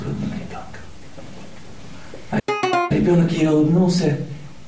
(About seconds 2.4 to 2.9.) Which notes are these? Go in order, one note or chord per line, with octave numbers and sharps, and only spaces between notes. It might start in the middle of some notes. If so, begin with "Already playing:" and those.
G#4
F#4
F4